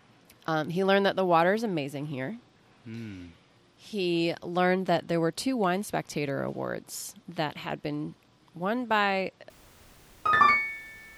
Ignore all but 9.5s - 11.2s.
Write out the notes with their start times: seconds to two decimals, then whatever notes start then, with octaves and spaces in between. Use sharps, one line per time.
10.25 D#6
10.33 A6
10.41 D6
10.48 C#7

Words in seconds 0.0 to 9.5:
Um, he learned that the water is amazing here. Mm. He learned that there were two Wine Spectator Awards that had been won by